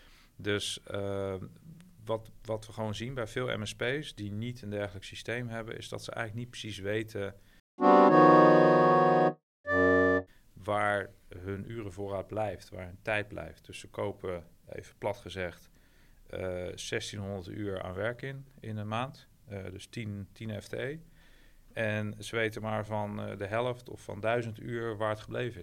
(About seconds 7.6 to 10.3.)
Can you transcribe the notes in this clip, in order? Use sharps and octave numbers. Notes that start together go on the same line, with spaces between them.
G3 B3 C4 D4 F#4
D#3 F3 B3 D#4 F#4 C#5
F#2 D5